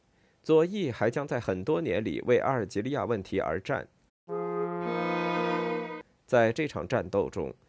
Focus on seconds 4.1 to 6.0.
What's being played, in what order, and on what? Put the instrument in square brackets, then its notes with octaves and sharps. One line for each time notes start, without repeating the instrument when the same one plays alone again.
[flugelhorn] F3 [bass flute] G#4
[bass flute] A#3 [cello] D#4 B4
[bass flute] A#3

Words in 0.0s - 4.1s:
左翼还将在很多年里为阿尔及利亚问题而战，